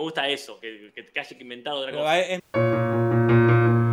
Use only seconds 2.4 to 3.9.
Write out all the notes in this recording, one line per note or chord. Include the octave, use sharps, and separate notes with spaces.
A#2 C#5
A#2
A#2
A#2
A#2
A#2
A#2